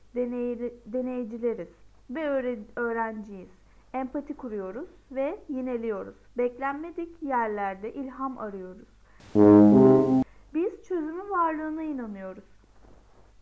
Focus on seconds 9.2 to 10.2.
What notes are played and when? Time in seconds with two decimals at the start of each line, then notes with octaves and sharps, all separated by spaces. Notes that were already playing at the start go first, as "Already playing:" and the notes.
9.35 G#2
9.72 C3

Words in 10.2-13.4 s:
Biz çözümün varlığına inanıyoruz.